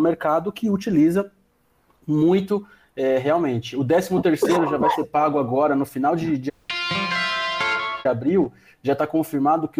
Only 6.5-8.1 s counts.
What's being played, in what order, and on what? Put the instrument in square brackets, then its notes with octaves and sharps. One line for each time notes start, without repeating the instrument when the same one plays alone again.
[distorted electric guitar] F4
[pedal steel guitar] F3 G3
[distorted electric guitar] F4 [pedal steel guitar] C5 E5
[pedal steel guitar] A4 C#5 F5
E5 C#6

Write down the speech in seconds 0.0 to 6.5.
mercado, que utiliza muito é, realmente. O 13 terceiro já vai ser pago agora, no final de, de